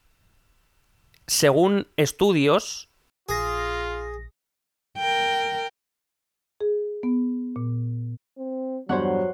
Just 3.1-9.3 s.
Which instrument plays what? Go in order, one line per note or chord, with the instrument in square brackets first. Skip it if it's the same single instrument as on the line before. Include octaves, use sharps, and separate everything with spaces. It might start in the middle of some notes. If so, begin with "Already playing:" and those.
[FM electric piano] A#1 A#6 [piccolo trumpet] F4 [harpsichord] G#4
[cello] A#4 G5
[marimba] G#4
B3
A#2
[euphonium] C4
[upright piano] E2 G2 [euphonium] F#3 [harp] C5 C#5 F#5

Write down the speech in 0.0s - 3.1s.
según estudios,